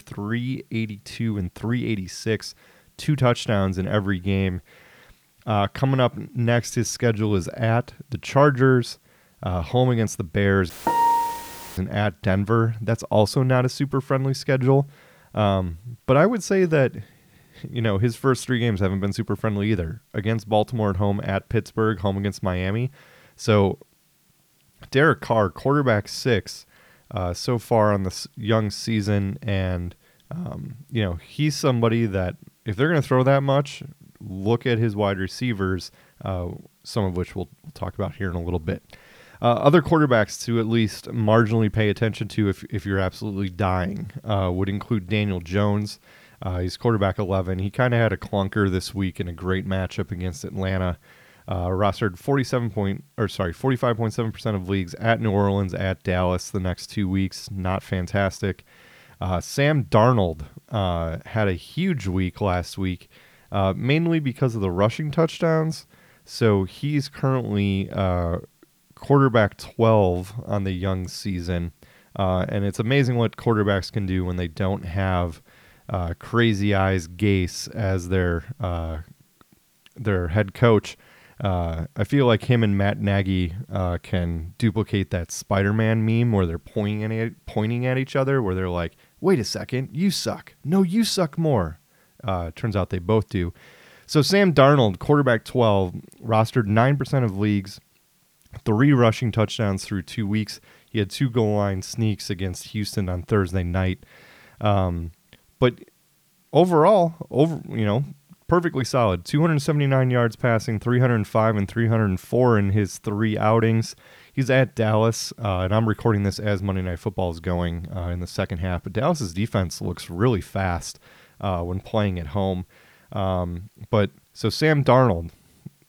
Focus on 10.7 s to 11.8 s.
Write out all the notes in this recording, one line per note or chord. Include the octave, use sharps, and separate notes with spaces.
A#5